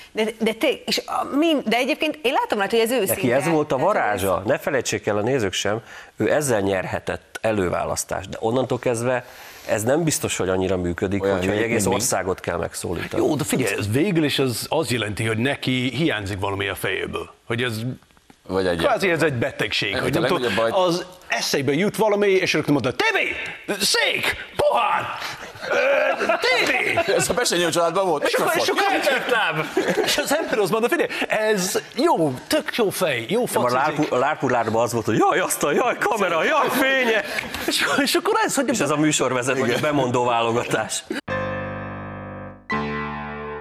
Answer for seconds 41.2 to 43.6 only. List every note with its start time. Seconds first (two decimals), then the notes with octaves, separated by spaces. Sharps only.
41.28 G1 C5 A6
42.70 D2 A3 C6 B6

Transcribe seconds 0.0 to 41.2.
De, de, te, és a, mind, de egyébként én látom rajta, hogy ez őszinte. Neki ez volt a hogy varázsa, ne felejtsék el a nézők sem, ő ezzel nyerhetett előválasztást, de onnantól kezdve ez nem biztos, hogy annyira működik, Olyan hülyék, egész országot kell megszólítani. Jó, de figyelj, ez végül is az, az jelenti, hogy neki hiányzik valami a fejéből. Hogy ez Vagy egy Kvázi ez egy betegség, Nem, hogy legnagyobb baj- az eszébe jut valami, és rögtön mondta, tévé, szék, pohár, tévé. Ez a Besenyő családban volt? És akkor, és akkor és az ember azt mondta, figyelj, ez jó, tök jó fej, jó facizik. a lárpulárban az volt, hogy jaj, asztal, jaj, kamera, jaj, fények! És, és akkor ez, hogy És ez a műsorvezető, vagy a bemondó válogatás.